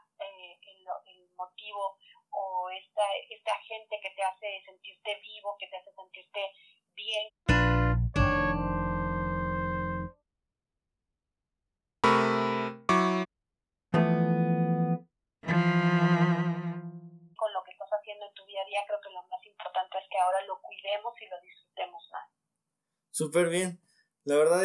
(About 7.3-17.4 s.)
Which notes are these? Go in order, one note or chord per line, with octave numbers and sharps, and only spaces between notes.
A#1 D4 F4 B4
F1 A#1 D#3 D4 C#5
C5
C3 A3 A#4 B5 C#6
F#3 E4 C#6 D6
E3 F3 A3 B3
E3 F3